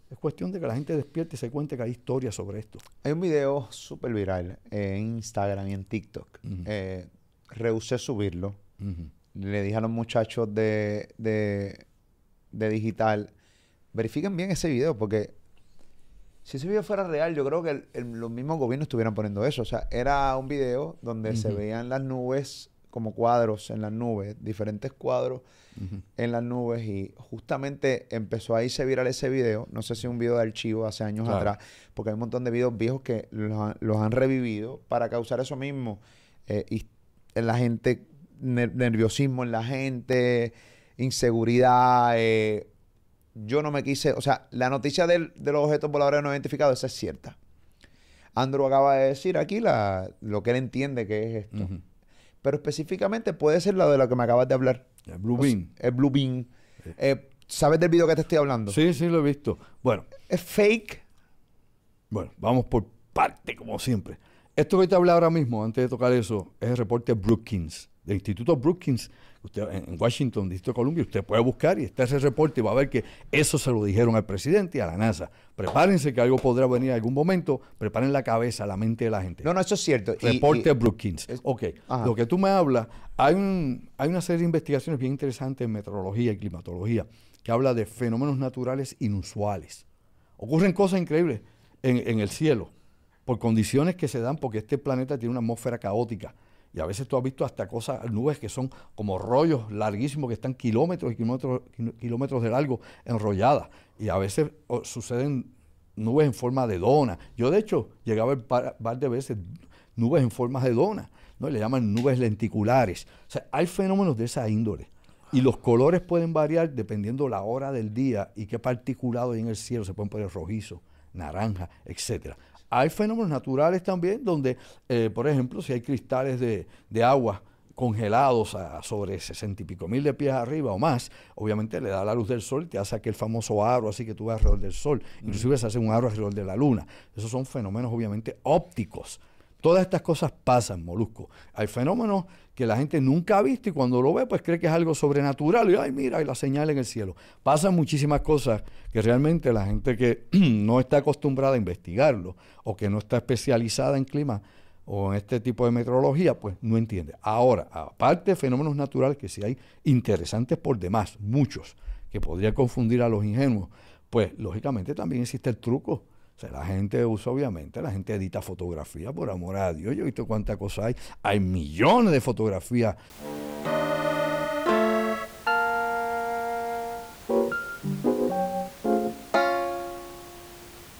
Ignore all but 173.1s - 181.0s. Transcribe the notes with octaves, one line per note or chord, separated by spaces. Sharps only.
D2
D#2 D4 D#5
A3 F4 C#5 E5
A#3 A5 F6
A#3 F4 G4 A#4 B4 C#5
F6
D3 G3
B3 D#4 F#4 G#4 B4 C5
F#3 C#5 G5
A3 C#4 F4 G#4 C5 F5
C#4 F4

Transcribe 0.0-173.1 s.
Es cuestión de que la gente despierte y se cuente que hay historia sobre esto. Hay un video súper viral en Instagram y en TikTok. Eh, rehusé subirlo. Le dije a los muchachos de, de, de digital, verifiquen bien ese video porque si ese video fuera real, yo creo que los mismos gobiernos estuvieran poniendo eso. O sea, era un video donde se veían las nubes como cuadros en las nubes, diferentes cuadros en las nubes y justamente empezó a irse viral ese video, no sé si un video de archivo hace años atrás, porque hay un montón de videos viejos que los, han revivido para causar eso mismo. Eh, y en la gente, nerviosismo en la gente, inseguridad. Eh, yo no me quise, o sea, la noticia de los objetos voladores no identificados, esa es cierta. Andrew acaba de decir aquí la, lo que él entiende que es esto. Pero específicamente puede ser la de lo que me acabas de hablar. El Blue Beam. El Blue Beam. Eh, ¿Sabes del video que te estoy hablando? Sí, sí, lo he visto. Bueno. ¿Es fake? Bueno, vamos por parte, como siempre. Esto que te hablé ahora mismo, antes de tocar eso, es el reporte Brookings, del Instituto Brookings, usted en Washington, Distrito de Columbia, usted puede buscar y está ese reporte y va a ver que eso se lo dijeron al presidente y a la NASA. Prepárense que algo podrá venir en algún momento, preparen la cabeza, la mente de la gente. No, no, eso es cierto. Reporte Brookings. ok, lo que tú me hablas, hay, un, hay una serie de investigaciones bien interesantes en meteorología y climatología que habla de fenómenos naturales inusuales. Ocurren cosas increíbles en, en el cielo por condiciones que se dan porque este planeta tiene una atmósfera caótica y a veces tú has visto hasta cosas, nubes que son como rollos larguísimos que están kilómetros y kilómetros, kilómetros de largo enrolladas. Y a veces suceden nubes en forma de dona. Yo de hecho llegaba a ver un par de veces nubes en forma de dona, ¿no? Le llaman nubes lenticulares. O sea, hay fenómenos de esa índole. Y los colores pueden variar dependiendo la hora del día y qué particulado hay en el cielo. Se pueden poner rojizo, naranja, etcétera. Hay fenómenos naturales también donde, eh, por ejemplo, si hay cristales de, agua congelados a sobre sesenta y pico mil de pies arriba o más, obviamente le da la luz del sol y te hace aquel famoso aro así que tú ves alrededor del sol. Inclusive se hace un aro alrededor de la luna. Esos son fenómenos obviamente ópticos. Todas estas cosas pasan, Molusco. Hay fenómenos que la gente nunca ha visto y cuando lo ve, pues cree que es algo sobrenatural. Y, ay, mira, hay la señal en el cielo. Pasan muchísimas cosas que realmente la gente que no está acostumbrada a investigarlo o que no está especializada en clima o en este tipo de meteorología, pues no entiende. Ahora, aparte de fenómenos naturales que sí hay interesantes por demás, muchos, que podrían confundir a los ingenuos, pues lógicamente también existe el truco o sea, la gente usa, obviamente, la gente edita fotografías por amor a Dios. Yo he visto cuántas cosas hay. Hay millones de fotografías